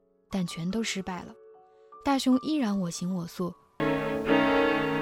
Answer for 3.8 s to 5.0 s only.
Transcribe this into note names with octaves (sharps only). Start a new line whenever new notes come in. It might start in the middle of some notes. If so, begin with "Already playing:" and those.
Already playing: D#3 A3 C#4
D#3 A3 C#4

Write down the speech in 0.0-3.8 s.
但全都失败了。大熊依然我行我素。